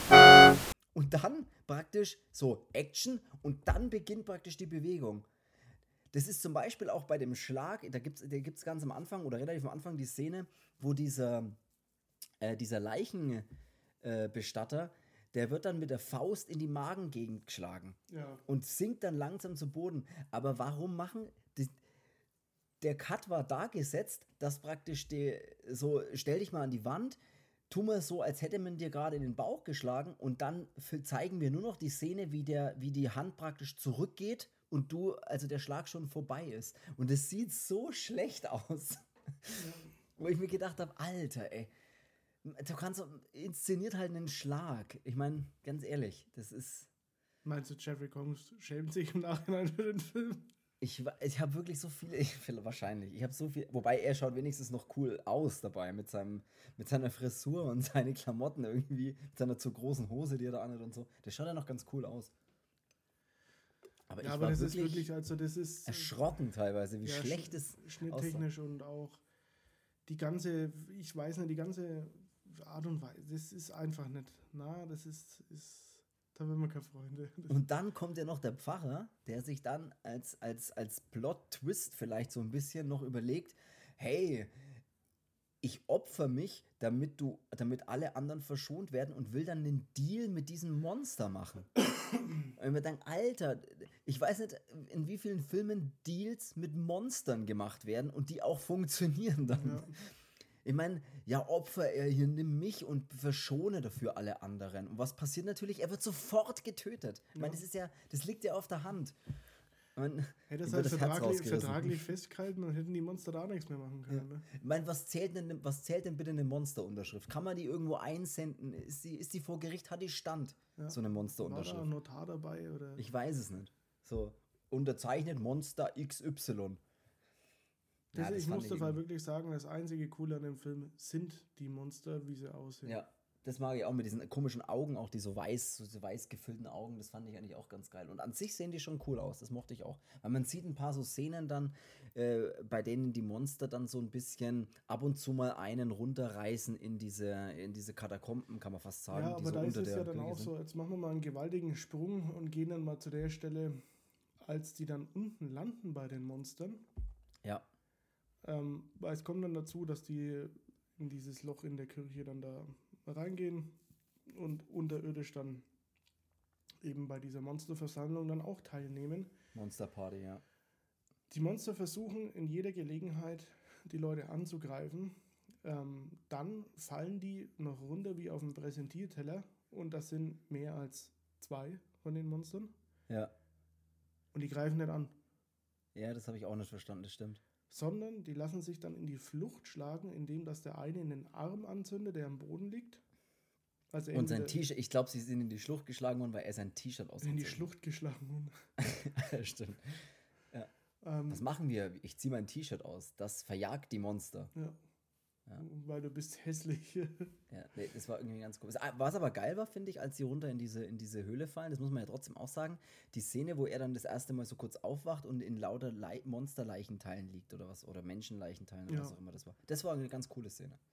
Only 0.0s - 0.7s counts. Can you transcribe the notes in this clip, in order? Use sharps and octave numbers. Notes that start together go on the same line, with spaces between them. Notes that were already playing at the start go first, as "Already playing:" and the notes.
F#2 C#3 F3 F#5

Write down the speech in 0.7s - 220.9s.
und dann praktisch so Action und dann beginnt praktisch die Bewegung. Das ist zum Beispiel auch bei dem Schlag, da gibt es da gibt's ganz am Anfang oder relativ am Anfang die Szene, wo dieser, äh, dieser Leichen äh, Bestatter, der wird dann mit der Faust in die Magengegend geschlagen ja. und sinkt dann langsam zu Boden. Aber warum machen die, der Cut war da gesetzt, dass praktisch die, so stell dich mal an die Wand, tu mal so, als hätte man dir gerade in den Bauch geschlagen und dann zeigen wir nur noch die Szene, wie der, wie die Hand praktisch zurückgeht und du, also der Schlag schon vorbei ist. Und es sieht so schlecht aus. Ja. Wo ich mir gedacht habe, Alter, ey, Du kannst inszeniert halt einen Schlag. Ich meine, ganz ehrlich, das ist. Meinst du, Jeffrey Combs schämt sich im Nachhinein für den Film? Ich, ich habe wirklich so viele, ich, wahrscheinlich. Ich habe so viel, wobei er schaut wenigstens noch cool aus dabei mit, seinem, mit seiner Frisur und seinen Klamotten irgendwie, mit seiner zu großen Hose, die er da anhat und so. Der schaut ja noch ganz cool aus. Aber, ja, aber das ist wirklich, also das ist erschrocken teilweise, wie ja, schlecht es schnitttechnisch und auch die ganze, ich weiß nicht, die ganze Art und Weise, das ist einfach nicht. Na, das ist, ist da will man keine Freunde. Und dann kommt ja noch der Pfarrer, der sich dann als, als, als Plot-Twist vielleicht so ein bisschen noch überlegt, hey, ich opfer mich, damit du, damit alle anderen verschont werden und will dann einen Deal mit diesem Monster machen. und wir denken, Alter, ich weiß nicht, in wie vielen Filmen Deals mit Monstern gemacht werden und die auch funktionieren dann. Ja. Ich meine, ja, Opfer er hier, nimm mich und verschone dafür alle anderen. Und was passiert natürlich? Er wird sofort getötet. Ich meine, das ist ja, das liegt ja auf der Hand. Man, Hätte es halt vertraglich, vertraglich festgehalten und hätten die Monster da nichts mehr machen können. Ja. Ne? Ich meine, was zählt, denn, was zählt denn bitte eine Monsterunterschrift? Kann man die irgendwo einsenden? Ist die, ist die vor Gericht? Hat die Stand? Ja. So eine Monsterunterschrift? War da ein Notar dabei? Oder? Ich weiß es nicht. So, unterzeichnet Monster XY. Ja, ich muss dabei wirklich sagen, das einzige Coole an dem Film sind die Monster, wie sie aussehen. Ja, das mag ich auch mit diesen komischen Augen, auch die so weiß, so weiß gefüllten Augen, das fand ich eigentlich auch ganz geil. Und an sich sehen die schon cool aus, das mochte ich auch. Weil man sieht ein paar so Szenen dann, äh, bei denen die Monster dann so ein bisschen ab und zu mal einen runterreißen in diese, in diese Katakomben, kann man fast sagen. Ja, aber so da ist es ja dann Kirche auch sind. so, jetzt machen wir mal einen gewaltigen Sprung und gehen dann mal zu der Stelle, als die dann unten landen bei den Monstern. Ja, Ähm, weil es kommt dann dazu, dass die in dieses Loch in der Kirche dann da reingehen und unterirdisch dann eben bei dieser Monsterversammlung dann auch teilnehmen. Monster Party, ja. Die Monster versuchen in jeder Gelegenheit, die Leute anzugreifen. Ähm, dann fallen die noch runter wie auf dem Präsentierteller und das sind mehr als zwei von den Monstern Ja, und die greifen nicht an, ja das habe ich auch nicht verstanden, das stimmt. Sondern die lassen sich dann in die Flucht schlagen, indem dass der eine in den Arm anzündet, der am Boden liegt. Also Und sein T-Shirt, ich glaube, sie sind in die Schlucht geschlagen worden, weil er sein T-Shirt in die ausgezogen Schlucht geschlagen. hat. stimmt. Ähm, Was machen wir? Ich ziehe mein T-Shirt aus. Das verjagt die Monster. ja. Weil du bist hässlich. Ja, nee, das war irgendwie ganz cool. Was aber geil war, finde ich, als sie runter in diese, in diese Höhle fallen, das muss man ja trotzdem auch sagen, die Szene, wo er dann das erste Mal so kurz aufwacht und in lauter Lei Monsterleichenteilen liegt oder was, oder Menschenleichenteilen oder Ja. was auch immer das war. Das war eine ganz coole Szene.